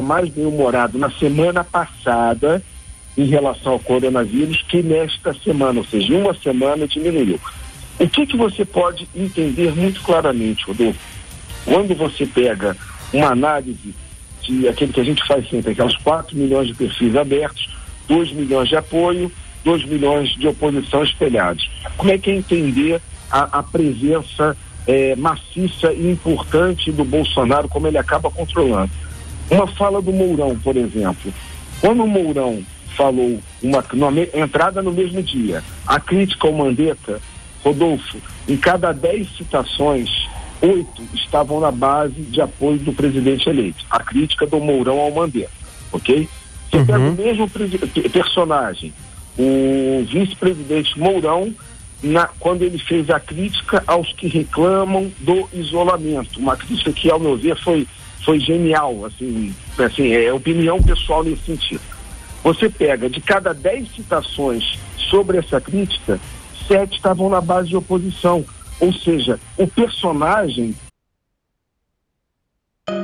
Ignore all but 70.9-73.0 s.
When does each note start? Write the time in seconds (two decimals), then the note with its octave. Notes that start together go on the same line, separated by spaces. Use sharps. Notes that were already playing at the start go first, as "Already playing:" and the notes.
72.88 G3 F4 D#5